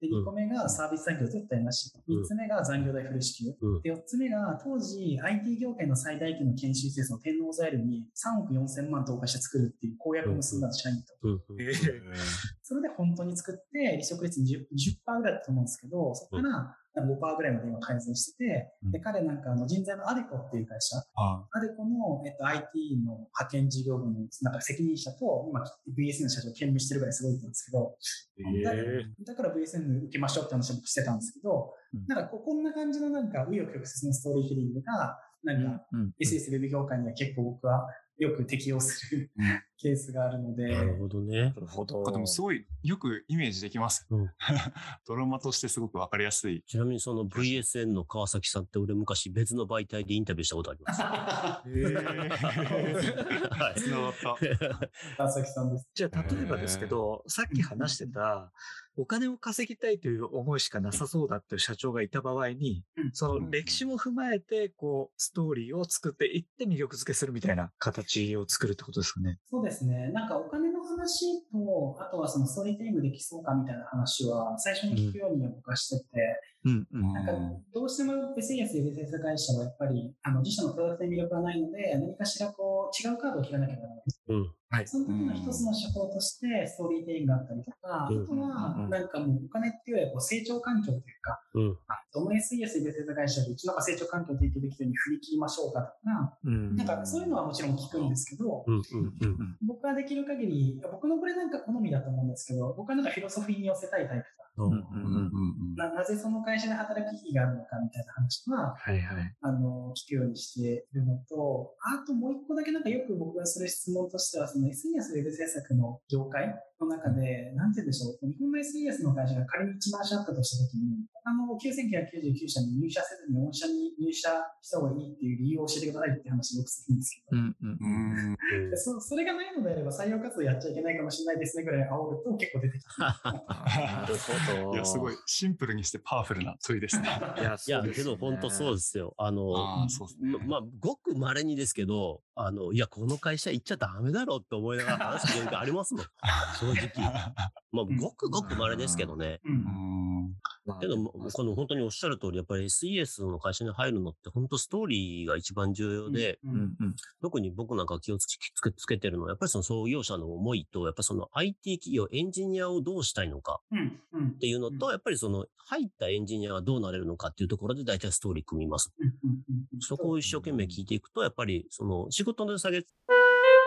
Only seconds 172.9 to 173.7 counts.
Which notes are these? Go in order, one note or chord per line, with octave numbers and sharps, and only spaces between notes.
B4
C5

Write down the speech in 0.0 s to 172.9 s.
で、2個目がサービス残業絶対なし。うん3つ目が残業代フル支給。うんで、4つ目が当時 IT 業界の最大級の研修施設の天王ザイルに3億4千万投下して作るっていう公約を結んだんです社員と。それで本当に作って、離職率 20%, 20%ぐらいだと思うんですけど、そこから5%ぐらいまで今改善してて、うん。で、彼なんかあの人材のアデコっていう会社、あアデコの、えっと、IT の派遣事業部のなんか責任者と、今 VSN の社長を兼務してるぐらいすごいんですけど、だえ。だから VSN 受けましょうって話を僕してたんですけど、うん。なんかここんな感じのなんか、紆余曲折のストーリーテリングが、なんか、うん。SS ウェブ業界には結構僕は よく適用するうんケースがあるので、なるほどね。なるほど。あでもすごいよくイメージできます。うんドラマとしてすごくわかりやすい。ちなみにその VSN の川崎さんって俺昔別の媒体でインタビューしたことあります。はい。繋がった。川崎さんです。じゃあ、例えばですけど、さっき話してた、お金を稼ぎたいという思いしかなさそうだっていう社長がいた場合にうん、その歴史も踏まえて、こう、ストーリーを作っていって魅力付けするみたいな形を作るってことですかね。そうですね。なんかお金の話と、あとはそのストーリーテリングできそうかみたいな話は、最初に聞くように僕はしてて、うん、うん。なんか、どうしても制作会社はやっぱり、あの、自社のプロダクトに魅力がないので、何かしらこう、違うカードを切らなきゃならない。うん。その時の一つの手法として、ストーリーテリングがあったりとか、うんあとは、なんかもうお金っていうよりはこう成長環境というか、うん。どの SES ウェブ制作会社でうちのが成長環境を提供できるように振り切りましょうかとか、うん。なんかそういうのはもちろん聞くんですけど、うん。うん。うん。僕はできる限り、僕のこれなんか好みだと思うんですけど、僕はなんかフィロソフィーに寄せたいタイプだ。うん。うん、うん。ななぜその会社で働く意義があるのかみたいな話は、はい、はい。あの、聞くようにしているのと、あともう一個だけなんかよく僕がする質問としては、その SNS ウェブ制作の業界の中で、なんて言うんでしょう、日本の SES の会社が仮に1万社あったとしたときに、他の9999社に入社せずに御社に入社 した方がいいっていう理由を教えてくださいって話をよくするんですけど、うん、うん。うん。うんでそそれがないのであれば採用活動やっちゃいけないかもしれないですねぐらい煽ると結構出てきた。なるほど。いや、すごい。シンプルにしてパワフルな問いですね。いや、いや、けど本当そううですよ。あの、ああ、そうですね。ま、まあ、ごく稀にですけど、あの、いや、この会社行っちゃダメだろうって思いながら話す時ありますもん。正 直。まあ、ごくごく稀ですけどね。うんうん。けど、もこの本当におっしゃる通り、やっぱり SES の会社に入るのって本当ストーリーが一番重要で、うんうん、うん。特に僕なんか気をつ けつけてるのは、やっぱりその創業者の思いと、やっぱりその IT 企業、エンジニアをどうしたいのか っていうのと、うんやっぱりその入ったエンジニアがどうなれるのかっていうところで大体ストーリー組みます。そこを一生懸命聞いていくと、やっぱりその仕事の差